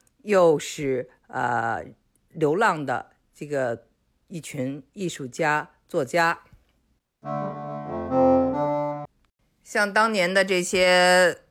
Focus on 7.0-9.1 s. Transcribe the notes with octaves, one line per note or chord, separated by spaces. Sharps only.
D3 A3
G3
A3
D3
A3
F2
A3
F2 C3 C4
D3
D3 D4
D3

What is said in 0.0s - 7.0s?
又是呃流浪的这个一群艺术家、作家，